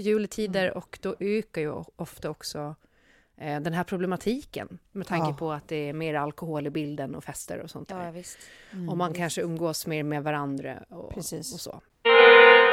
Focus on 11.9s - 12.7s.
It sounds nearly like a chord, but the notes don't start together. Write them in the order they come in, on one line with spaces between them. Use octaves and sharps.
A#4 C4 G#3 B4 B3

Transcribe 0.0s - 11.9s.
juletider och då ökar ju ofta också eh, den här problematiken med tanke Ja. på att det är mer alkohol i bilden och fester och sånt där. Ja, visst. och man kanske umgås mer med varandra och, och så.